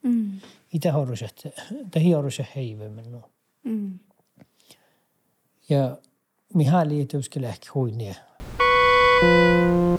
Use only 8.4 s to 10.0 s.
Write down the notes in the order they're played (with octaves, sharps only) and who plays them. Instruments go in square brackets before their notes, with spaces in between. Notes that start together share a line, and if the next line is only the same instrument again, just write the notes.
[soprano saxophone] B4 [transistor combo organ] C#6
[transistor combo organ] F3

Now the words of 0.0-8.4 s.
Mm. Itä horuset, että hioruset heivemmin. Mm. Ja mihän liittyy ehkä huinia